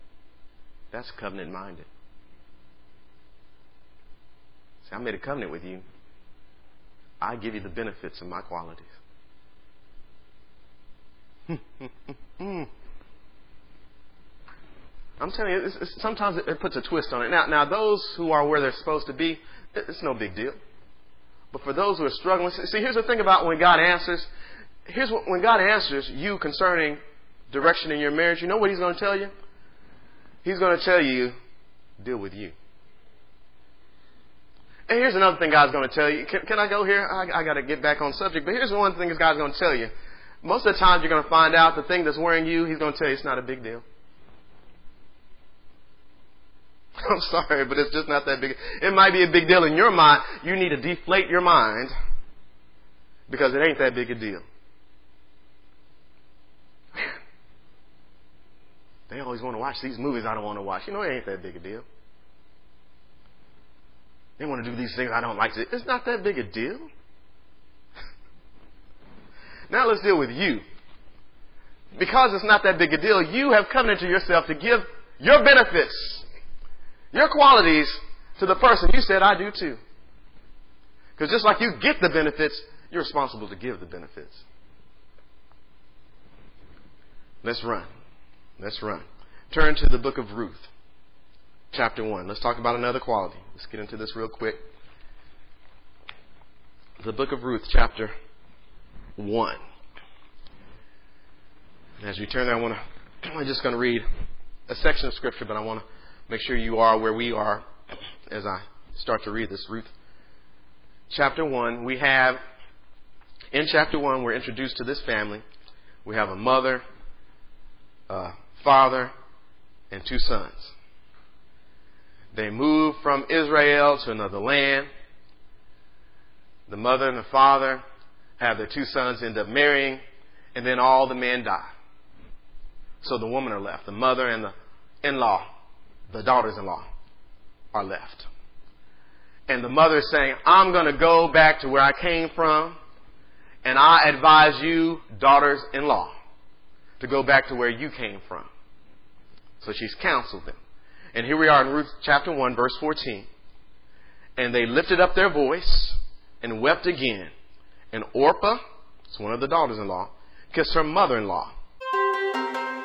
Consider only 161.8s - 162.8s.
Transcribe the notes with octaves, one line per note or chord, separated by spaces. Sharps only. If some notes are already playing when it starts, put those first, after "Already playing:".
Already playing: C5
G4
G4
C4 A#4
C4 C5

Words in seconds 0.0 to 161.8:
That's covenant minded. See, I made a covenant with you. I give you the benefits of my qualities. I'm telling you, it's, it's, sometimes it, it, puts a twist on it. Now, now those who are where they're supposed to be, it's no big deal. But for those who are struggling, see, here's the thing about when God answers. Here's what, when God answers you concerning direction in your marriage, you know what He's going to tell you? He's going to tell you, deal with you. And here's another thing God's going to tell you. Can, can I go here? I, I got to get back on subject. But here's one thing God's going to tell you. Most of the times you're going to find out the thing that's worrying you, He's going to tell you it's not a big deal. I'm sorry, but it's just not that big. It might be a big deal in your mind. You need to deflate your mind because it ain't that big a deal. Man, they always want to watch these movies I don't want to watch. You know, it ain't that big a deal. They want to do these things I don't like. It's not that big a deal. now let's deal with you. Because it's not that big a deal, you have come into yourself to give your benefits your qualities to the person. You said, I do too. Because just like you get the benefits, you're responsible to give the benefits. Let's run. Let's run. Turn to the book of Ruth, chapter 1. Let's talk about another quality. Let's get into this real quick. The book of Ruth, chapter 1. As we turn there, I want to, I'm just going to read a section of scripture, but I want to make sure you are where we are as I start to read this. Ruth chapter 1, we have, in chapter 1, we're introduced to this family. We have a mother, a father, and two sons. They move from Israel to another land. The mother and the father have their two sons end up marrying, and then all the men die. So the women are left, the mother and the in-law the daughters in law are left. And the mother is saying, I'm going to go back to where I came from, and I advise you, daughters in law, to go back to where you came from. So she's counseled them. And here we are in Ruth chapter 1, verse 14. And they lifted up their voice and wept again. And Orpah, it's one of the daughters in law, kissed her mother in law.